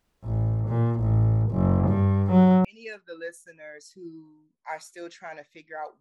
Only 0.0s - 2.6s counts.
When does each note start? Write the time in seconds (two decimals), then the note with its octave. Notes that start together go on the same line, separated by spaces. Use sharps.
0.23 A1
0.68 A#2
1.00 A1
1.51 F#1
1.88 G2
2.31 F#3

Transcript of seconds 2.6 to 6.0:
any of the listeners who are still trying to figure out